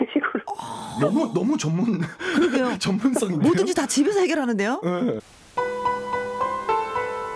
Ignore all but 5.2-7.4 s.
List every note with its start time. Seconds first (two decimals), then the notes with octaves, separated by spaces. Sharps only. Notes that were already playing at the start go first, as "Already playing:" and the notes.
5.57 B4 B5
5.85 B4 B5
6.13 B4 B5
6.41 C5 C6
6.69 A4 A5
6.95 B4 B5